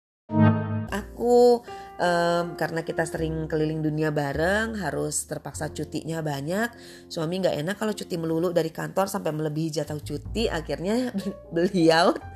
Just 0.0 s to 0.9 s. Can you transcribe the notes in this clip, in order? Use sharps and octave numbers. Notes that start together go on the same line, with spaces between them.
G#2 D#3 A3 D#4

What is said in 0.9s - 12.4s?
aku um, karena kita sering keliling dunia bareng harus terpaksa cutinya banyak. Suami nggak enak kalau cuti melulu dari kantor sampai melebihi jatah cuti. Akhirnya beliau